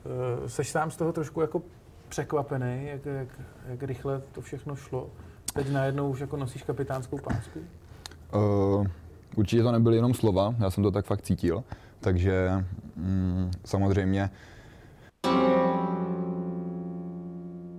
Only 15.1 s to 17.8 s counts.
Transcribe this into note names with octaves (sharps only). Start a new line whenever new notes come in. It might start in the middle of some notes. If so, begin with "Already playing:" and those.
F2 F#3 G3 C4 C#4 F#4